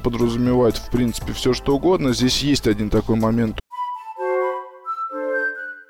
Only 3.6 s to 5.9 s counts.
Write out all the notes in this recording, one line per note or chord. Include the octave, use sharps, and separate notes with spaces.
B5
A5
F#4 C5 A5
B5
E6
D4 A4 C5
G6
F#6